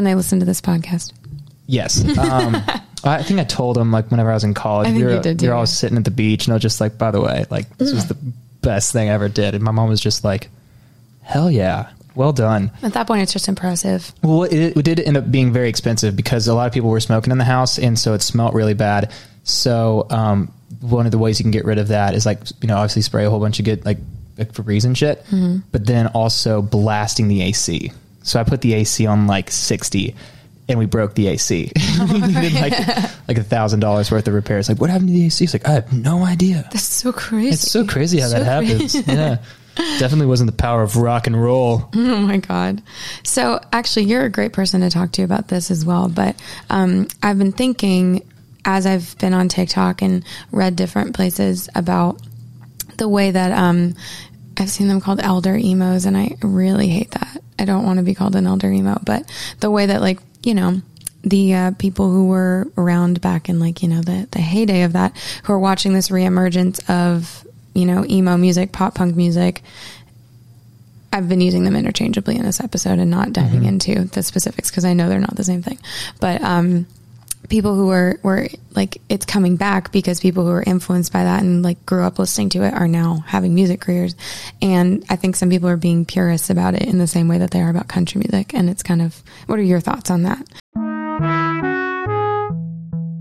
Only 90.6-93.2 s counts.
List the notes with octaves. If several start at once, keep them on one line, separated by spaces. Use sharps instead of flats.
A3 D#4
D#3 E4
C#4 F#4
A2 G#4
E3
E3